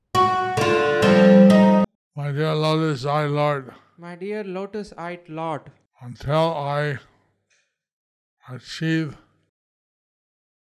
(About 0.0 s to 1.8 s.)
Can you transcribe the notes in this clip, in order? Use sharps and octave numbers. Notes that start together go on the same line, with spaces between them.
F#4
D3 F4
F3 G3 C4
D#4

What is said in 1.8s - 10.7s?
My dear lotus eye Lord, My dear lotus eyed Lord, until I achieve